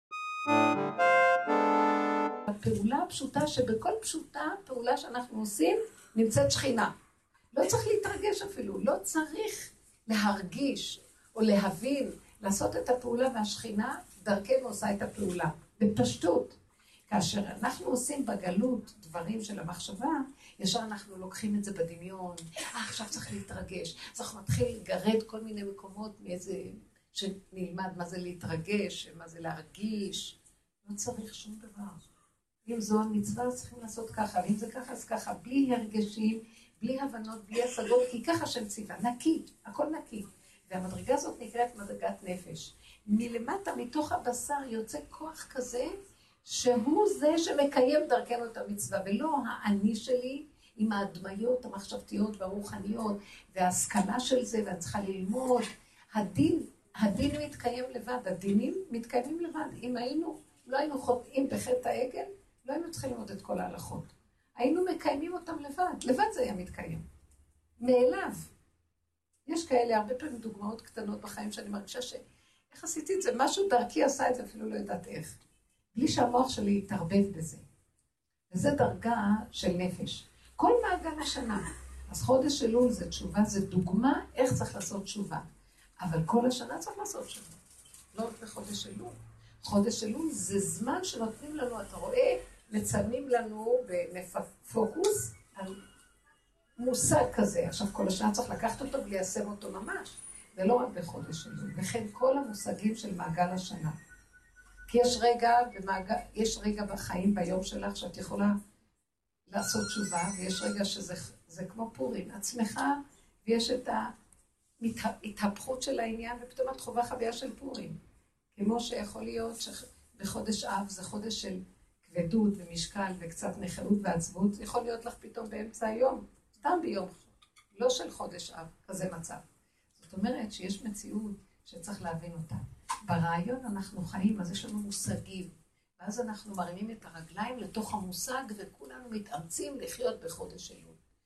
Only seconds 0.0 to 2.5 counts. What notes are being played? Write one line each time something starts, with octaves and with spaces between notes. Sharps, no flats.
D#6
A2 D4 D#6
D3 G3
C5 F5
G#3 B3 D4 A4